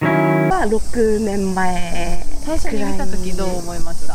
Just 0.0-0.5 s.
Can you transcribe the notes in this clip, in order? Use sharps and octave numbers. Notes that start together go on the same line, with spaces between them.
D#3 F#3 C#4 E4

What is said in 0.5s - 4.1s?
は6年前最初に見た時どう思いました？